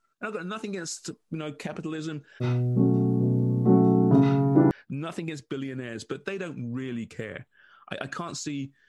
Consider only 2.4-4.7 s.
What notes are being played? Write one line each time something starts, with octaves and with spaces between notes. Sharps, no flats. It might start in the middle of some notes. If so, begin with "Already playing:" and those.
Already playing: B2
F#3 A3 C#4 F#4
B2
F#3 A3 C#4 F#4
C#3
E3 G3 D4